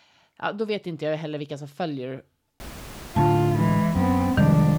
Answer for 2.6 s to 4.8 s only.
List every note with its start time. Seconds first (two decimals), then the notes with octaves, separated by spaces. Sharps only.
3.16 A2 D3 F4 A5
3.57 E3 G#3
3.96 F#2 B3 C4
4.37 F2 C3 D#3 G3 G#3 D4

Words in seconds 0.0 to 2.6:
Ja, då vet inte jag heller vilka som följer